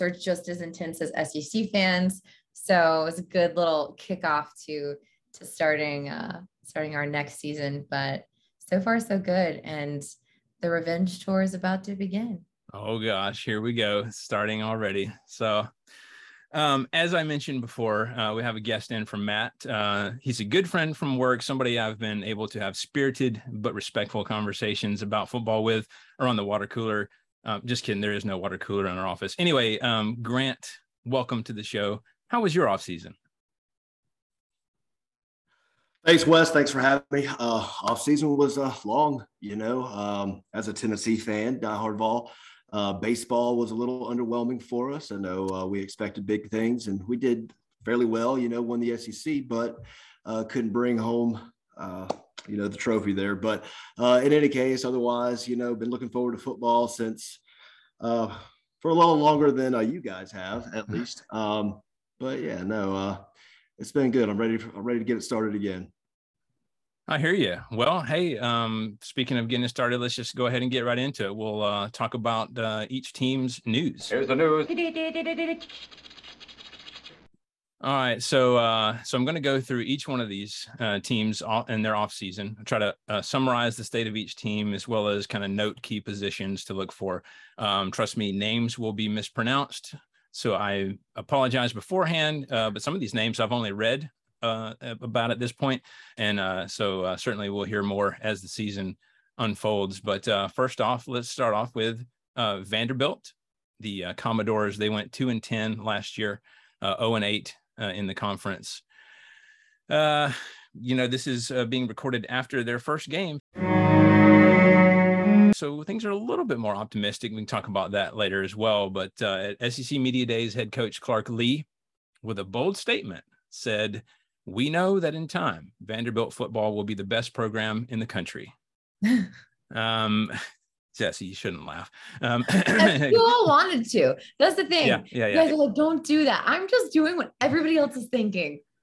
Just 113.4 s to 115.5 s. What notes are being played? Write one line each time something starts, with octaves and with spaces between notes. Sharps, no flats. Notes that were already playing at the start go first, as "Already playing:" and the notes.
G#2 D#3 F#3
G#3